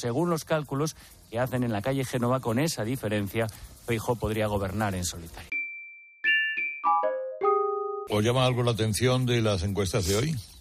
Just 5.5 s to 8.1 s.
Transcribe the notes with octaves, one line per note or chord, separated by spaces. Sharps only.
D7
A6 D7 E7 F7
D7 D#7
G#5 B5 D6
C5 D#5
G4 G#4 G5 D#6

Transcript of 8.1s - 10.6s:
¿O llama algo la atención de las encuestas de hoy?